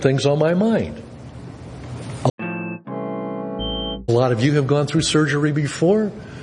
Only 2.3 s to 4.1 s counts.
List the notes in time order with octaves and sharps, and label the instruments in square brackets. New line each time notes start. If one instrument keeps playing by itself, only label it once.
[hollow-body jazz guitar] A2 F3 [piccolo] E7
[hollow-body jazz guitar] C2 [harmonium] E3 A3 C#4 [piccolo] C6
[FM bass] A1 [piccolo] G7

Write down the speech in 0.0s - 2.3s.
things on my mind. A